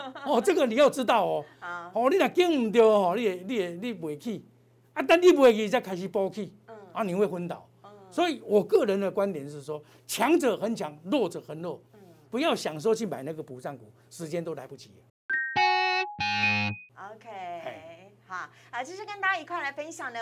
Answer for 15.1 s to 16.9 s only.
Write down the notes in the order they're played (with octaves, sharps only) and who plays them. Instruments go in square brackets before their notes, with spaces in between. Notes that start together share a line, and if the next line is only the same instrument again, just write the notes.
[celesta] G6 A#6
[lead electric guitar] F#4 [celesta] G#5
[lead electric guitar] G#2 G#5
[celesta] D#7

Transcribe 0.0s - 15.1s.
哦，这个你要知道哦，啊，哦，你若跟唔对哦，你也你也你不会去，啊，但你不会去再开始补起，嗯啊，你会昏倒。所以我个人的观点是说，强者很强，弱者很弱，不要想说去买那个补涨股，时间都来不及。